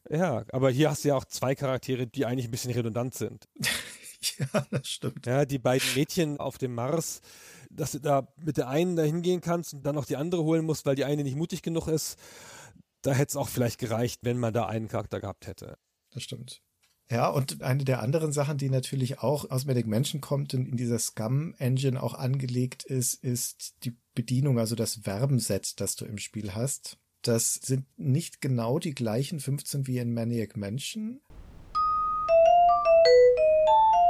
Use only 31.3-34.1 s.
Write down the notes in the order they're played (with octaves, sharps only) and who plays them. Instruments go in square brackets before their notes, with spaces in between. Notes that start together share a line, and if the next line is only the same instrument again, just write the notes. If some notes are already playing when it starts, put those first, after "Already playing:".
[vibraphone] D#6
E5
F5
D6
E5
B4
D#5
A5
F5